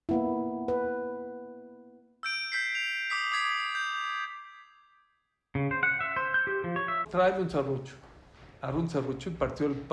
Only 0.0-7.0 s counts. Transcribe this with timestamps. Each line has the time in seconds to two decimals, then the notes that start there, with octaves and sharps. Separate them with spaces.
0.09 A#3 B3 E4
0.68 B4
2.23 E6 G6 D7
2.52 G6 B6 C7
2.75 F7
3.10 D6 D#6 B6
3.32 D6 D#6 G#6 B6
3.75 G6
5.55 C#3
5.71 C5
5.83 F#5
6.01 E5
6.16 C5
6.34 G6
6.47 G4
6.64 F3
6.76 C#5
6.88 E5